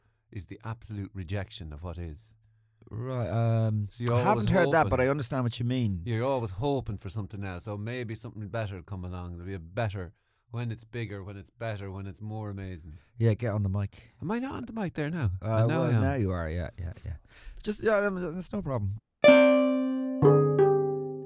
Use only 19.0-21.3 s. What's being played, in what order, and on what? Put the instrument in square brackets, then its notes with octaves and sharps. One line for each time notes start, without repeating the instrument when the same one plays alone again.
[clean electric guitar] C4 D5
[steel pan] D3 G#4
G4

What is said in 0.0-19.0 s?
is the absolute rejection of what is. right? Um, So I haven't heard that, but. I understand what you mean. You're always hoping for something else. So maybe something better will come along. There'll be a better when it's bigger, when it's better, when it's more amazing. Yeah, get on the mic. Am I not on the mic there now? Uh, now well, now you are. Yeah, yeah, yeah. Just yeah, um, that's no problem.